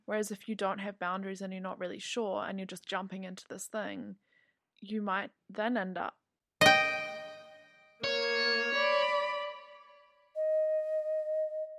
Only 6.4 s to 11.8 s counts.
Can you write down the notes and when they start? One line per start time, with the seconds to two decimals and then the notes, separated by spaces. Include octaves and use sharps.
6.61 D#5 G5
8.04 A#3 C#5
8.75 D5 B5
10.35 D#5